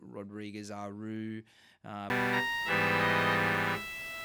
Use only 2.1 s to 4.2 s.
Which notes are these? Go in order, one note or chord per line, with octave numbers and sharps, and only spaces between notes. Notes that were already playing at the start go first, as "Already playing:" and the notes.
Already playing: B2 G3 B3
A#5
G#2 E3 G3 B3 E5
D#5
E5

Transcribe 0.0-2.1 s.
Rodriguez, Aru, uh,